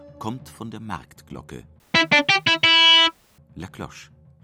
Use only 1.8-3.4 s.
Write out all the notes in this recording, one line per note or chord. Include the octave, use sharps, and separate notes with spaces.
E4
D4
G4
E4
E4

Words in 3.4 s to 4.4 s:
La Cloche.